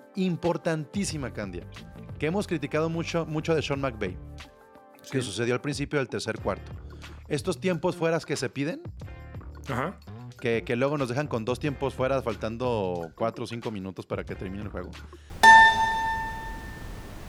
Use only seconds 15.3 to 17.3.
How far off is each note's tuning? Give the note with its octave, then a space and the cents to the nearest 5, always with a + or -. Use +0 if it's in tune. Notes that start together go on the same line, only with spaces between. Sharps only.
A5 +30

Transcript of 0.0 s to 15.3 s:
importantísima, Candia, que hemos criticado mucho, mucho de Sean McVay, que sucedió al principio del tercer cuarto. Estos tiempos fueras que se piden, Que, luego nos dejan con dos tiempos fuera, faltando cuatro o cinco minutos para que termine el juego.